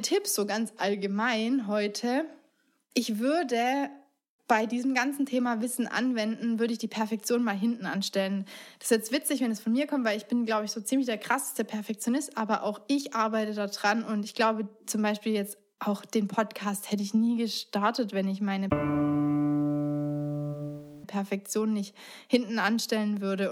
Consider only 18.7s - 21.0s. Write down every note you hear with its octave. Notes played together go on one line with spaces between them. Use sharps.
D3 D4